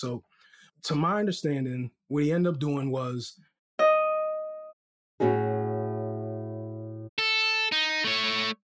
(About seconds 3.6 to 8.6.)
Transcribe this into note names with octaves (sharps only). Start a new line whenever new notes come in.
D#5
A2 C#4 F#4 G#4
A4
D#4
A3 C#5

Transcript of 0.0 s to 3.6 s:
So, to my understanding, what he ended up doing was